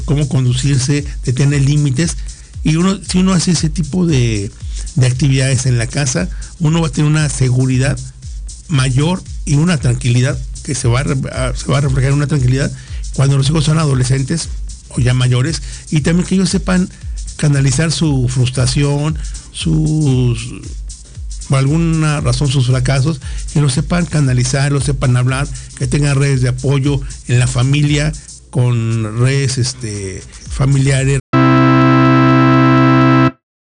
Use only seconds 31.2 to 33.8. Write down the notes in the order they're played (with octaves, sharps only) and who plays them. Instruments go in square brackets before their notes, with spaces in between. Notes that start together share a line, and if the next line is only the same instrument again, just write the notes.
[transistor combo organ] C3 E4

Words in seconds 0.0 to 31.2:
cómo conducirse, de tener límites. Y uno, si uno hace ese tipo de, de actividades en la casa, uno va a tener una seguridad mayor y una tranquilidad que se va a, se va a reflejar en una tranquilidad cuando los hijos son adolescentes ya mayores y también que ellos sepan canalizar su frustración, sus por alguna razón sus fracasos, que lo sepan canalizar, lo sepan hablar, que tengan redes de apoyo en la familia, con redes este, familiares,